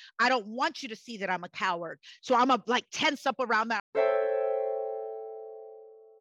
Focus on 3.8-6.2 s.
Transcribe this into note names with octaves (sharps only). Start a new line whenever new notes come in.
A4 C5 C#5 E5 G5 A5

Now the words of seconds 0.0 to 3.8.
I don't want you to see that I'm a coward. So I'm a like tense up around that.